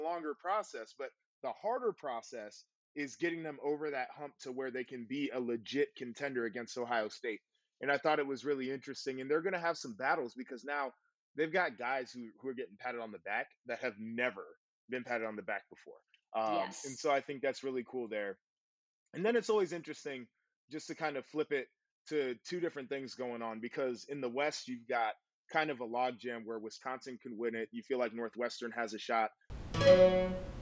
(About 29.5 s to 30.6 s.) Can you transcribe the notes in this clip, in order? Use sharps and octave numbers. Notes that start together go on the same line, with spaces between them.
E3
C#4
F#3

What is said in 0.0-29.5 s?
longer process, but the harder process is getting them over that hump to where they can be a legit contender against Ohio State and I thought it was really interesting. And they're going to have some battles because now they've got guys who, who are getting patted on the back that have never been patted on the back before. Um, yes. And so I think that's really cool there. And then it's always interesting just to kind of flip it to two different things going on because in the West, you've got kind of a logjam where Wisconsin can win it. You feel like Northwestern has a shot.